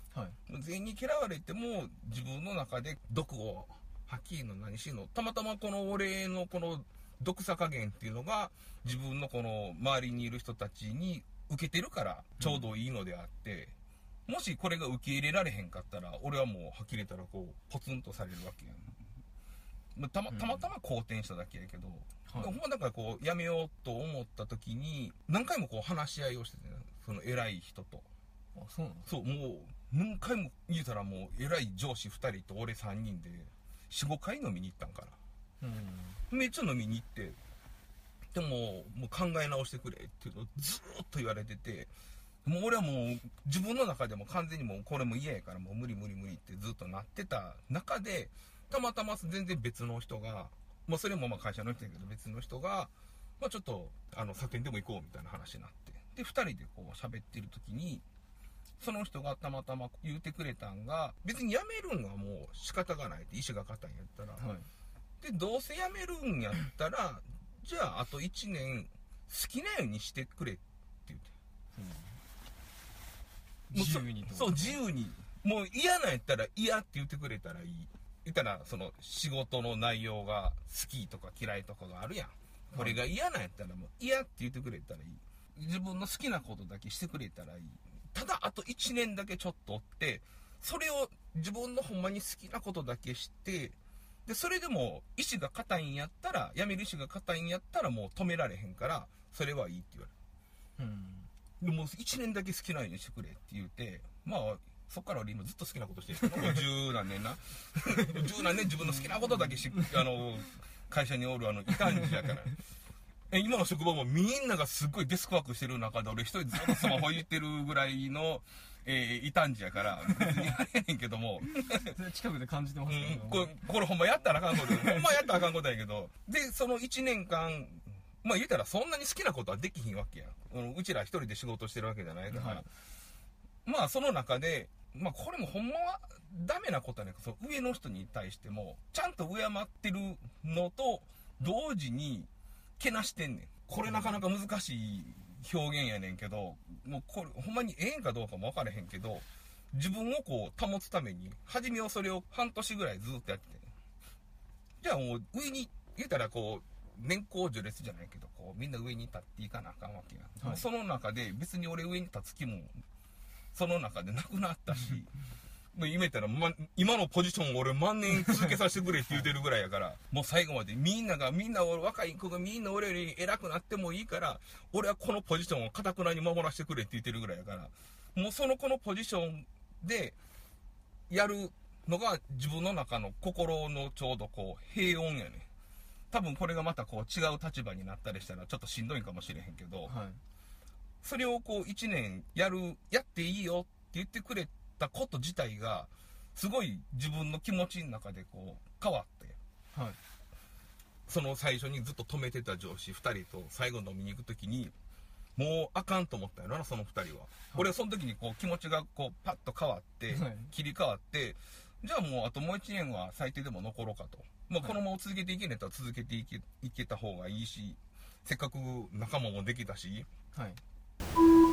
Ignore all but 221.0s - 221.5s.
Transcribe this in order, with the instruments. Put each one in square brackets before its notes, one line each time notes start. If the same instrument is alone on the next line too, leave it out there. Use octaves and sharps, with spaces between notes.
[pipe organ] E4